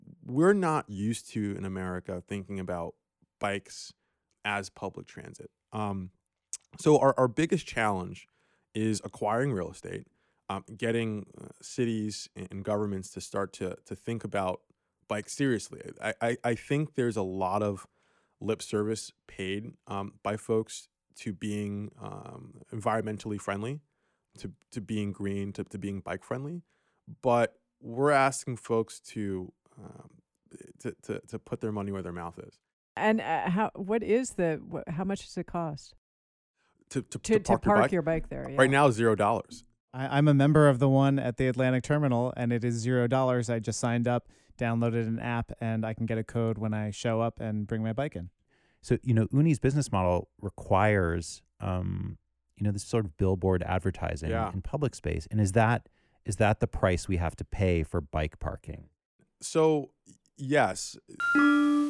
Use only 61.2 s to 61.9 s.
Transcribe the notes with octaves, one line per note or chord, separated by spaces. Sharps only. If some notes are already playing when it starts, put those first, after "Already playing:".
Already playing: F6
D4 D6